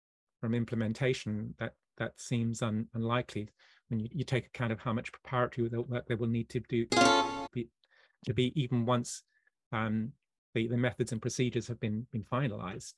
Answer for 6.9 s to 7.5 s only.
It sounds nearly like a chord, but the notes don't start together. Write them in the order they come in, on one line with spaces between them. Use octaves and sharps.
G#4 F4 C#4 A4